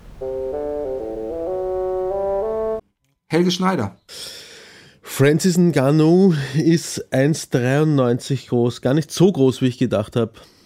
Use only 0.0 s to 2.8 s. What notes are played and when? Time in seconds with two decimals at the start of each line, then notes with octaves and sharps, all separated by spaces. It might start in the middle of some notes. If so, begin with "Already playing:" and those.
0.21 C3
0.52 D3
0.85 C3
0.99 A2
1.16 A2
1.31 E3
1.47 F#3
2.11 G3
2.42 A3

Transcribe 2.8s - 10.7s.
Helge Schneider. Francis Ngannou ist 1,93 groß. Gar nicht so groß, wie ich gedacht habe.